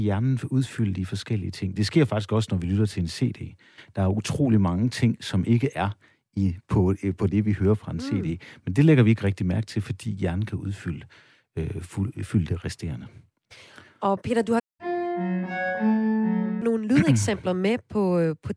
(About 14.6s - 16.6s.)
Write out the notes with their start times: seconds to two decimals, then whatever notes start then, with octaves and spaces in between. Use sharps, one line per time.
14.81 F4
15.16 F#3
15.46 C#5 F#5
15.78 A3
16.22 F#3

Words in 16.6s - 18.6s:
nogle lydeksempler med på, øh, på